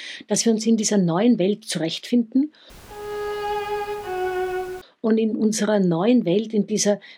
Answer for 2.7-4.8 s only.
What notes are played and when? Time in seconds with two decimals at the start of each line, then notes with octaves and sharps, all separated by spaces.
2.95 G#4
4.04 F#4